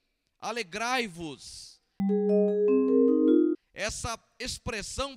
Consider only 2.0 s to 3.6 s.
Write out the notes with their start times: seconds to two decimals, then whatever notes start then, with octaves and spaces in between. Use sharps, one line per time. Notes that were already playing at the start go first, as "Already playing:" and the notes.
Already playing: G3
2.09 G#4
2.29 D#5
2.48 G#4
2.68 C4
2.88 A#4
3.08 D#4
3.28 F4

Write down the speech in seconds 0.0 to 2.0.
Alegrai-vos.